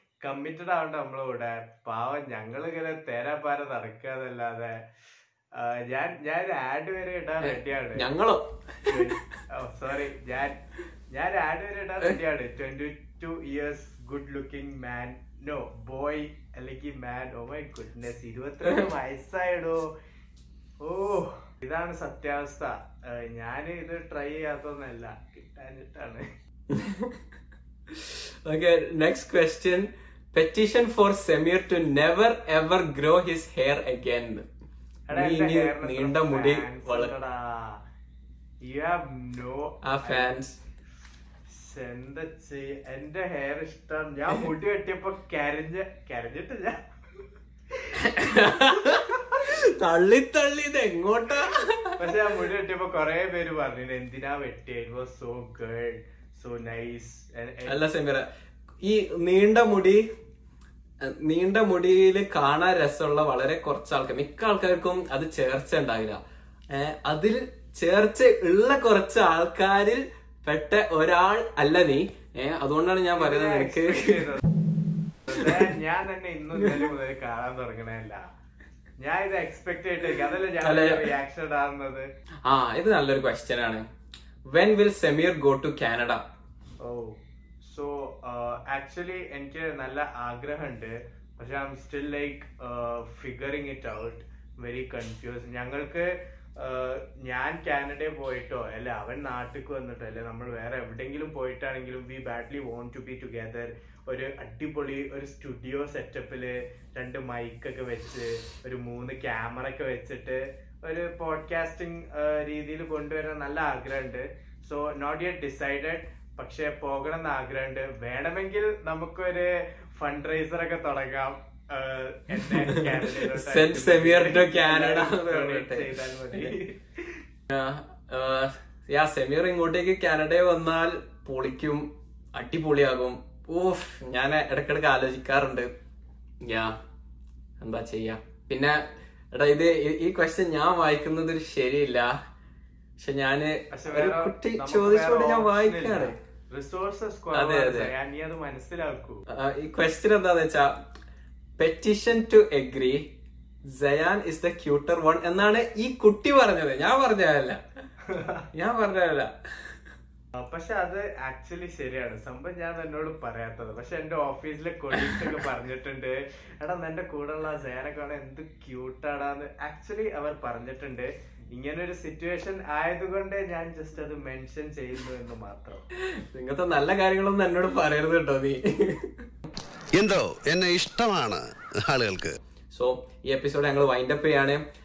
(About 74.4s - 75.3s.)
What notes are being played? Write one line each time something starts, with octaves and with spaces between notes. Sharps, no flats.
D#3 E3 F#3 G#3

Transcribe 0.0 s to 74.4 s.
കമ്മിറ്റഡ് ആവണ്ട നമ്മളെ കൂടെ പാവം ഞങ്ങൾ ഇങ്ങനെ തേരാപ്പാര നടക്കാന്നല്ലാതെ. ആ, ഞാൻ ഞാൻ ആഡ് വരെ ഇടാൻ റെഡിയാണ് ഞങ്ങളോ? സോറി ഞാൻ ഞാൻ ആഡ് വരെ ഇടാൻ റെഡിയാണ് twenty two years good looking man no boy അല്ലെങ്കിൽ മാൻ ഓ മൈ ഗുഡ്നെസ് ഇരുപത്തിരണ്ട് വയസ്സായിടോ. ഓ. ഇതാണ് സത്യാവസ്ഥ. ഞാൻ ഇത് ട്രൈ ചെയ്യാത്തൊന്നല്ല കിട്ടാനിട്ടാണ് okay next question petition for Sameer to never ever grow his hair again നീണ്ട മുടി ആ ഫാൻസ് എന്താ ചെയ്യ എന്റെ ഹെയർ ഇഷ്ടം. ഞാൻ മുടി വെട്ടിയപ്പോ കരഞ്ഞ കരഞ്ഞിട്ടില്ല. തള്ളി തള്ളി ഇത് എങ്ങോട്ടാ? പക്ഷെ ആ മുടി വെട്ടിയപ്പോ കൊറേ പേര് പറഞ്ഞു എന്തിനാ വെട്ടിയ? It was so good so nice അല്ല സെമിറ ഈ നീണ്ട മുടി നീണ്ട മുടിയിൽ കാണാൻ രസമുള്ള വളരെ കുറച്ച് ആൾക്കാർ മിക്ക ആൾക്കാർക്കും അത് ചേർച്ച ഉണ്ടാവില്ല. അതിൽ ചേർച്ച ഉള്ള കുറച്ച് ആൾക്കാരിൽ പെട്ട ഒരാൾ അല്ല നീ. ഏഹ് അതുകൊണ്ടാണ് ഞാൻ പറയുന്നത് എനിക്ക്